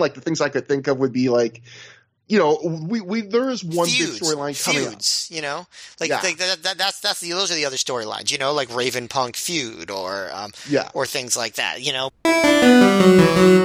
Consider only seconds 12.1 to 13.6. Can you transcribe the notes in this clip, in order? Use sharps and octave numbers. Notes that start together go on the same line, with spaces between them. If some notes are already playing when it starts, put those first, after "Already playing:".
E4
D4
B3
G3
F#3
E3
F#3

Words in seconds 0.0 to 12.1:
Like the things I could think of would be like, you know, we, we there is one Feuds, big storyline coming Feuds, you know, like, yeah. like that, that, that's that's the those are the other storylines, you know, like Raven Punk feud or um, yeah, or things like that, you know.